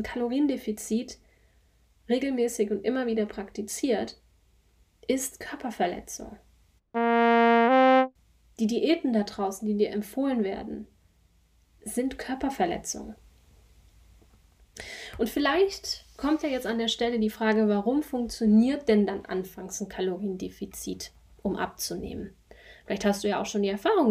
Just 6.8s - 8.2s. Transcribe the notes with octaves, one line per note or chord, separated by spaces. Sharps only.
A#3
C4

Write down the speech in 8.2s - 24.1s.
Die Diäten da draußen, die dir empfohlen werden, sind Körperverletzungen. Und vielleicht kommt ja jetzt an der Stelle die Frage, warum funktioniert denn dann anfangs ein Kaloriendefizit, um abzunehmen? Vielleicht hast du ja auch schon die Erfahrung